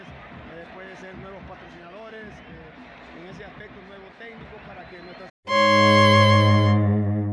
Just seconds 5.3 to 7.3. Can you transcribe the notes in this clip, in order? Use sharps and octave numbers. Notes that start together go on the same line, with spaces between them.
G#2 C#5 C6